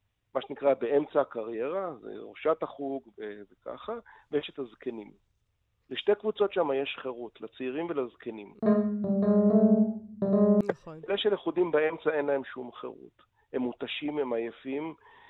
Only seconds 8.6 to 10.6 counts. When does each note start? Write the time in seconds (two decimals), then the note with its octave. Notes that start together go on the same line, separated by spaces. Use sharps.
8.63 A3
8.66 G#3
9.04 G3
9.23 G#3
9.50 A3
10.22 G3
10.33 G#3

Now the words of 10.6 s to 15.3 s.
נכון. אלה שלכודים באמצע אין להם שום חירות. הם מותשים, הם עייפים.